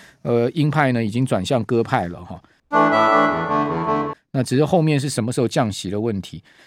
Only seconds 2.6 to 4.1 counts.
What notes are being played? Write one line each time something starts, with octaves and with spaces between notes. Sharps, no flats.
E3 A3 D4
A2 E5
E3 A3 D4
E2
D3 A3
E2
D3 A3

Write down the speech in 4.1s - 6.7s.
那只是后面是什么时候降息的问题